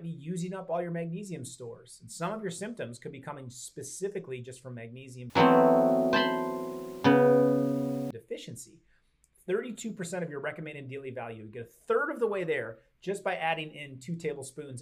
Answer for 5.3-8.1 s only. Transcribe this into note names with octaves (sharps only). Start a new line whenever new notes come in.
E3 F#3 A3 B3 C4
C5 A5 B5 C6
C#3 B3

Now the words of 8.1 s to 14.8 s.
deficiency. 32% of your recommended daily value. You get a third of the way there just by adding in two tablespoons